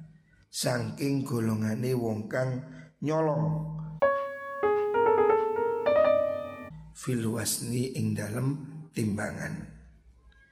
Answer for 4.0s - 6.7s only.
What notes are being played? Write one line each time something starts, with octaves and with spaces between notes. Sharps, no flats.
C#5
G#4
A#4
A4
G#4
A4
A#4
D5
D#5
D5